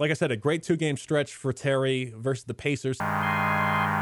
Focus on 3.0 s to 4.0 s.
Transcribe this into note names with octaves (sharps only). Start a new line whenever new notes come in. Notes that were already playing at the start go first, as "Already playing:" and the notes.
Already playing: G2 D#3 G#3
G#5 C6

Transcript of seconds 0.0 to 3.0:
like I said, a great two game stretch for Terry versus the Pacers.